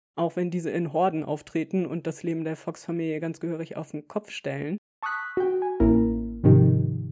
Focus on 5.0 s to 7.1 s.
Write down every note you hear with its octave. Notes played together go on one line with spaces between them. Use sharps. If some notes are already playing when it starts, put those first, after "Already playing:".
A5 C#6 D#6 E6 F#6 B6
F#4 G5
G#5
A1 A#3 C#4 E4 A#4
G#2 C3 D#3 F3 D#4 G4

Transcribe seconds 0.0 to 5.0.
auch wenn diese in Horden auftreten und das Leben der Fox-Familie ganz gehörig auf den Kopf stellen,